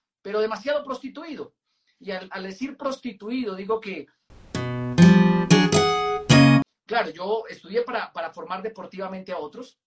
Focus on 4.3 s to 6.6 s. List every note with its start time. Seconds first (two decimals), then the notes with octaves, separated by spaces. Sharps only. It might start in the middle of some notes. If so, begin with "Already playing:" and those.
4.55 B2
4.98 F3 G3
5.50 F#3 D4 G#4
5.72 G#4 F5 F#5
6.29 C#3 A#3 C#4 D#5